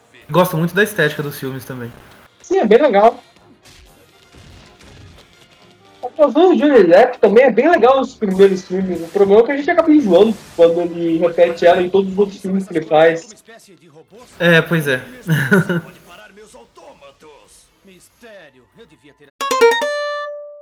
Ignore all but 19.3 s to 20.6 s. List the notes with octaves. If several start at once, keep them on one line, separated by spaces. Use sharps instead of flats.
C#5
C5
A#4
A#5
D5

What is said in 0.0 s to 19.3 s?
vez. Gosto muito da estética dos filmes também. Sim, é bem legal. A atuação do Johnny Depp também é bem legal nos primeiros filmes. O problema é que a gente acaba enjoando quando ele repete ela em todos os outros filmes que ele faz. É, pois é. Mistério, eu devia ter